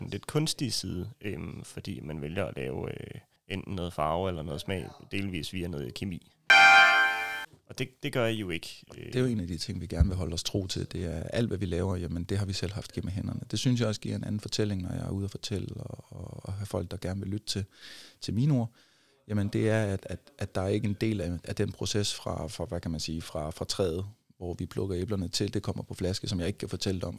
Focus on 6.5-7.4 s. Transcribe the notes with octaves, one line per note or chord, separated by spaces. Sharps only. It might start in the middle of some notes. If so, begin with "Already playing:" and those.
Already playing: A3 D4 F4 G5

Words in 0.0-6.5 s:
den lidt kunstige side, øh, fordi man vælger at lave øh, enten noget farve eller noget smag, delvis via noget kemi.